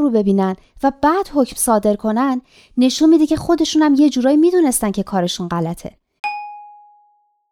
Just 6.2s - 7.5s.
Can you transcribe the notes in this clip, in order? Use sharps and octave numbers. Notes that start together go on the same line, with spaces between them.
G#5